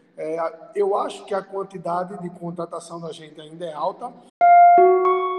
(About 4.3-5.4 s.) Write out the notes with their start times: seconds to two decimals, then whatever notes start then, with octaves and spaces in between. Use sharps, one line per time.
4.41 F5
4.78 F#4
5.05 C#6